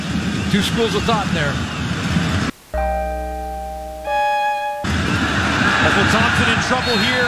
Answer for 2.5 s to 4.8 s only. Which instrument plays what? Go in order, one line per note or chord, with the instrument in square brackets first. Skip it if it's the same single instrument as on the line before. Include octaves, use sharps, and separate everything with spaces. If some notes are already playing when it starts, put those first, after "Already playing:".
[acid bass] B1 [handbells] D#5 G5
[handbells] D5 [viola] G#5